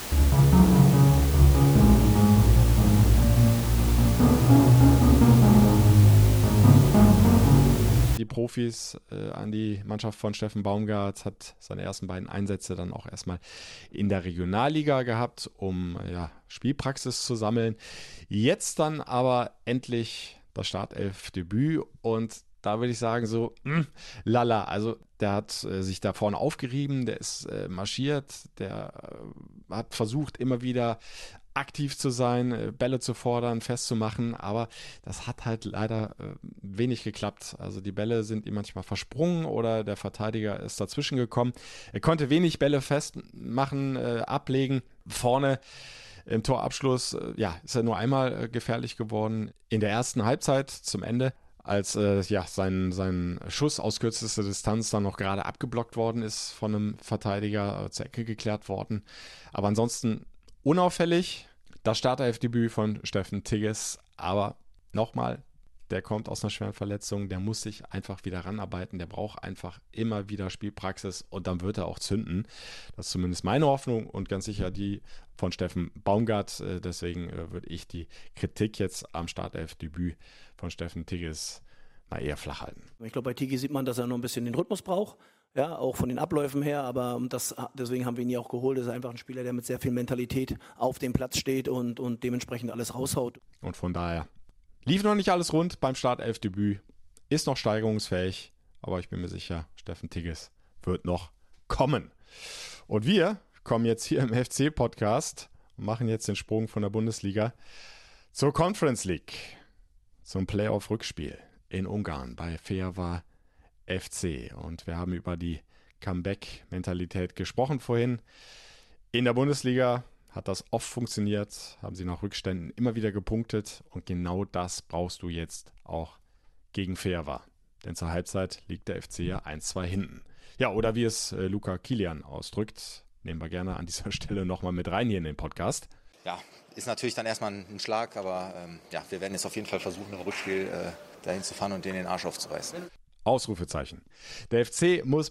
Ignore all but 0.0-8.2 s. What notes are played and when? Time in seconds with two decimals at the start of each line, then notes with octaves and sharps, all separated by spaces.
0.12 C#2
0.32 C#3
0.52 C#2 F#3
0.72 C#3
0.93 C#3
1.13 C#2
1.34 C#2
1.54 C#3
1.74 A#1 G#3
1.95 G#2
2.15 G#2
2.35 A#1
2.56 A#1
2.77 G#2
2.97 A#1
3.17 A#2
3.37 A#2
3.58 A#1
3.78 A#1
3.98 A#2
4.19 C#2 B3
4.40 B2
4.49 C#4
4.60 B2
4.80 C#2 C#4
5.01 C#2 B3
5.21 B2 A#3
5.41 G#1 G#3
5.62 G#2
5.82 G#2
6.03 G#1
6.23 G#1
6.43 G#2
6.63 C#3 B3
6.84 G#1
6.94 G#3
7.05 F#2
7.25 G#1 A#3
7.45 C#3
7.65 G#1
7.85 B1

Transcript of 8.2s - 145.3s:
die Profis, äh, an die Mannschaft von Steffen Baumgart, hat seine ersten beiden Einsätze dann auch erstmal in der Regionalliga gehabt, um ja, Spielpraxis zu sammeln. Jetzt dann aber endlich das Startelf-Debüt und da würde ich sagen, so, mh, hm, lala. Also, der hat äh, sich da vorne aufgerieben, der ist äh, marschiert, der äh, hat versucht, immer wieder aktiv zu sein, äh, Bälle zu fordern, festzumachen, aber das hat halt leider äh, wenig geklappt. Also die Bälle sind ihm manchmal versprungen oder der Verteidiger ist dazwischen gekommen. Er konnte wenig Bälle festmachen, äh, ablegen. Vorne im Torabschluss, ja, ist er nur einmal gefährlich geworden. In der ersten Halbzeit zum Ende als äh, ja, sein, sein Schuss aus kürzester Distanz dann noch gerade abgeblockt worden ist von einem Verteidiger, äh, zur Ecke geklärt worden. Aber ansonsten unauffällig. Das Startelfdebüt von Steffen Tigges. Aber nochmal, der kommt aus einer schweren Verletzung, der muss sich einfach wieder ranarbeiten, der braucht einfach immer wieder Spielpraxis und dann wird er auch zünden. Das ist zumindest meine Hoffnung und ganz sicher die von Steffen Baumgart. Äh, deswegen äh, würde ich die Kritik jetzt am Startelf-Debüt von Steffen Tigges mal eher flach halten. Ich glaube, bei Tigges sieht man, dass er noch ein bisschen den Rhythmus braucht. Ja, auch von den Abläufen her, aber das, deswegen haben wir ihn ja auch geholt. Er ist einfach ein Spieler, der mit sehr viel Mentalität auf dem Platz steht und, und dementsprechend alles raushaut. Und von daher Lief noch nicht alles rund beim Startelf-Debüt, ist noch steigerungsfähig, aber ich bin mir sicher, Steffen Tigges wird noch kommen. Und wir kommen jetzt hier im FC-Podcast und machen jetzt den Sprung von der Bundesliga zur Conference League, zum Playoff-Rückspiel in Ungarn bei Feava FC. Und wir haben über die Comeback-Mentalität gesprochen vorhin. In der Bundesliga hat das oft funktioniert, haben sie nach Rückständen immer wieder gepunktet und genau das brauchst du jetzt auch gegen Fairwa. Denn zur Halbzeit liegt der FC ja 1-2 hinten. Ja, oder wie es äh, Luca Kilian ausdrückt, nehmen wir gerne an dieser Stelle nochmal mit rein hier in den Podcast. Ja, ist natürlich dann erstmal ein Schlag, aber ähm, ja, wir werden jetzt auf jeden Fall versuchen, im Rückspiel äh, dahin zu fahren und den den Arsch aufzureißen. Ausrufezeichen. Der FC muss